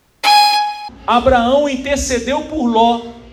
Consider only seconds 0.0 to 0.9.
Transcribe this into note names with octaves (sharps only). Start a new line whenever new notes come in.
G#5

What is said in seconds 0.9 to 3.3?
Abraão intercedeu por Ló